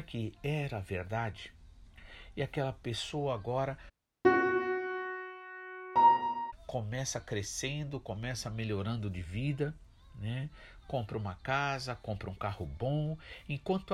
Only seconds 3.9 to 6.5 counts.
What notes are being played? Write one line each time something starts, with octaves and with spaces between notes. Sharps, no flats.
F#4
A#5